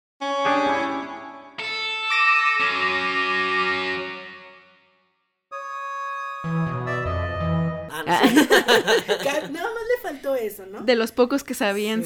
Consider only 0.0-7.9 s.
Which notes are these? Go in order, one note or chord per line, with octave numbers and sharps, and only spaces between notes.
C#4
D4 G4 G#4
E4
A4
D6 A#6 D#7
F#3 C#4
C#5 D#6
E3
B2
D5 E5 E6
F2 D#5
E3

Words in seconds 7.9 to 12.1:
Ah, no Ah. sé. Nada más le faltó eso, ¿no? De los pocos que sabían Sí.